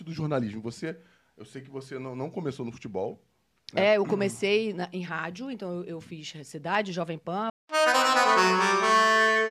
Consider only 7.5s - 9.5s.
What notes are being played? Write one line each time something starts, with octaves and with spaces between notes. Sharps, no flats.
D#4
B3
C4
C4
B3
A3
F#3
G3
A3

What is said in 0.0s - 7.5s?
do jornalismo, você... Eu sei que você não, não começou no futebol. É, eu comecei na- em rádio, então eu, eu fiz Cidade, Jovem Pan,